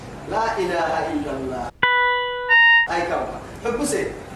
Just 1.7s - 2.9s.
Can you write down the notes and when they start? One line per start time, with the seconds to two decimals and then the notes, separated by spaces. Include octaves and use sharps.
1.83 B4
2.49 A#5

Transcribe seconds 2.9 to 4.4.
أي كما حب سي